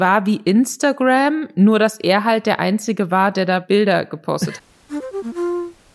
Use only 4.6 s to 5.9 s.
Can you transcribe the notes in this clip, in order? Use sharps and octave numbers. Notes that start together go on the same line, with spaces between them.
D4
C5
G4
A#3
F4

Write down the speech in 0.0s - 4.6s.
war wie Instagram, nur dass er halt der Einzige war, der da Bilder gepostet